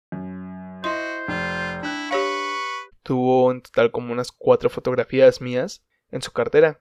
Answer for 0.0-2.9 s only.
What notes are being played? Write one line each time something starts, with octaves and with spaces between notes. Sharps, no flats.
F#2
E4 F#4 C5 D#5 C6
F1 F4
D4 E4 G5 F#6
G4 B4 C#5 F5 C#6